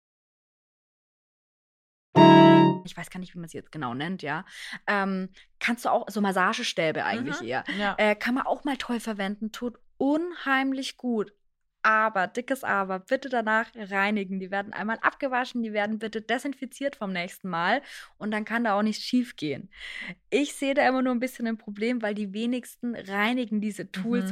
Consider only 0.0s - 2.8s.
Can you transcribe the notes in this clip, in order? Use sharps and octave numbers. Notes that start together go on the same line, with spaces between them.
D3 F#3 G#3 E4 A#5